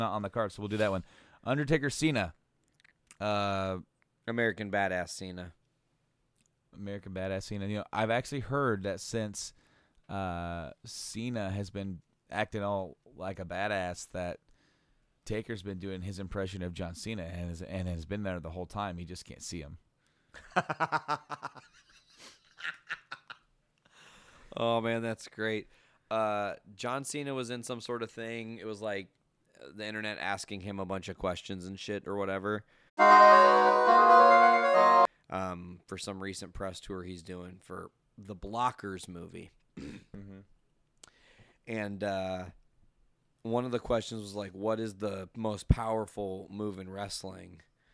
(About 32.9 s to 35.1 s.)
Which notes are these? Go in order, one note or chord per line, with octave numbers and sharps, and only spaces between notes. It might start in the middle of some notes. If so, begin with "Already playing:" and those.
G#3 D#4 F#4 F5
D#5
D#5
C#5
B4
B4
A#3 F4 F#4
G#4
B4
C#5
F5
F#5
F5
C#5
F#3 A#3 F4 D#5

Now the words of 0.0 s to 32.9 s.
not on the card, so we'll do that one. Undertaker Cena. Uh American Badass Cena. American Badass Cena. You know, I've actually heard that since uh Cena has been acting all like a badass that Taker's been doing his impression of John Cena and has, and has been there the whole time. He just can't see him. Oh man, that's great. Uh, John Cena was in some sort of thing. It was like uh, the internet asking him a bunch of questions and shit or whatever